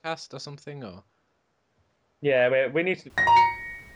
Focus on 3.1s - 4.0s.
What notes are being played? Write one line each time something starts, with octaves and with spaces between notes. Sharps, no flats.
A#6
A#5
C#7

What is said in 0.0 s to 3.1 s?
podcast or something, or Yeah, we, we need to.